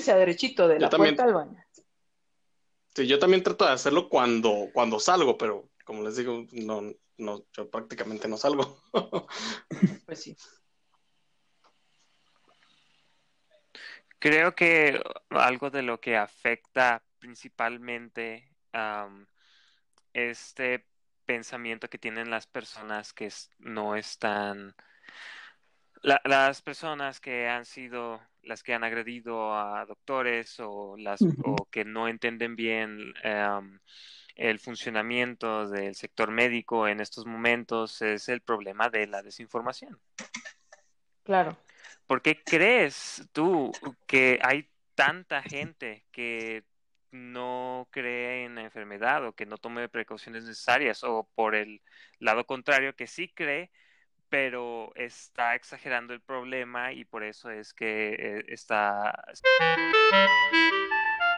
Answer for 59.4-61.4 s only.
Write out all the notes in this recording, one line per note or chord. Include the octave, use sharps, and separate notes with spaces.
C5
E3
E4
A4
G3
B5
E4
G4
A5
A5
F5